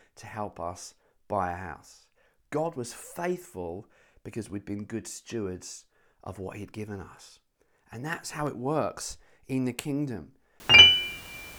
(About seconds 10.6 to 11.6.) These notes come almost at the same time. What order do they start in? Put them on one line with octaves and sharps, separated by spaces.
F7 D7 F#7